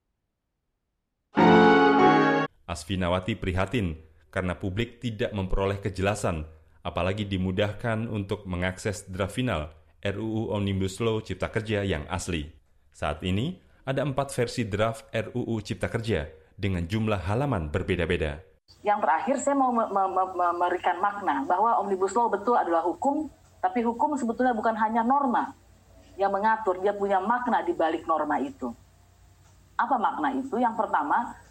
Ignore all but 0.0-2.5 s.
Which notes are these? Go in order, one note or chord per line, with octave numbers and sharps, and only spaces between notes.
G2 F3 A3 C#4 G#4 F#5 A#5
D#3 F#4 C#5 F#5 C#6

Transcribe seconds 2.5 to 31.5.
Asfinawati prihatin karena publik tidak memperoleh kejelasan, apalagi dimudahkan untuk mengakses draft final RUU Omnibus Law Cipta Kerja yang asli. Saat ini, ada empat versi draft RUU Cipta Kerja dengan jumlah halaman berbeda-beda. Yang terakhir saya mau memberikan makna bahwa Omnibus Law betul adalah hukum, tapi hukum sebetulnya bukan hanya norma yang mengatur, dia punya makna di balik norma itu. Apa makna itu? Yang pertama,